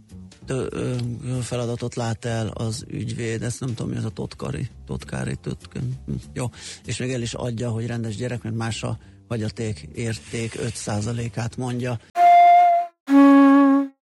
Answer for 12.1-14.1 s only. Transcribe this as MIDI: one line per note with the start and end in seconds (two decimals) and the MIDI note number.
12.17 12.77 77
13.09 13.76 61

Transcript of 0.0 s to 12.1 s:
feladatot lát el az ügyvéd, ezt nem tudom, mi az a totkari, totkári, totkári, hm, jó, és még el is adja, hogy rendes gyerek, mert más a hagyaték érték 5%-át mondja.